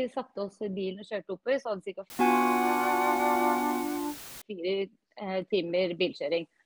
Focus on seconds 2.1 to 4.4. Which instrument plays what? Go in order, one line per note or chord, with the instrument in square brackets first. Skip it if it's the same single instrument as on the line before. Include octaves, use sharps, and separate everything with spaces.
[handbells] B3 F#4 G#5 [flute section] D4 F4 [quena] F#5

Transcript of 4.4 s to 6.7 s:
fire eh, timer bilkjøring.